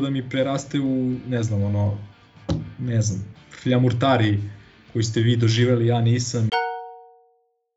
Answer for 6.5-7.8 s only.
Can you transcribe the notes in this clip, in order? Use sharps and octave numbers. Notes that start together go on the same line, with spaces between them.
A#4 F#5 A#5 F#6